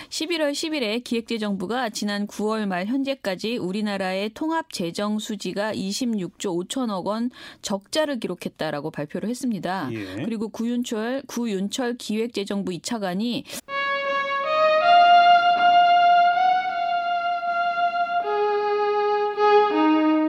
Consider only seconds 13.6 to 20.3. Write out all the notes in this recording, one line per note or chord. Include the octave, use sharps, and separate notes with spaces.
C#5
C#5
D#5
F5
F5
F#5
F5
F5
G#4
G#4
D#4